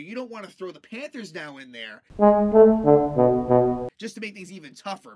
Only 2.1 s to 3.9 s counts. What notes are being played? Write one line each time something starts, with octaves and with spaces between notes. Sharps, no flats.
G#3
A3
D3
B2
B2